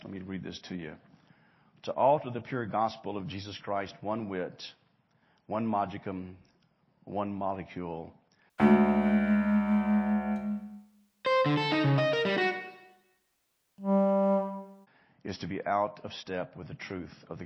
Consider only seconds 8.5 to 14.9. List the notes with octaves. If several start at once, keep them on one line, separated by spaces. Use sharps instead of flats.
D2 G#3
C5
D3
A4
D#4
C#3
D#5
A#4
G3
F#4
G3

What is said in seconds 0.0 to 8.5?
Let me read this to you. To alter the pure gospel of Jesus Christ one whit, one modicum, one molecule,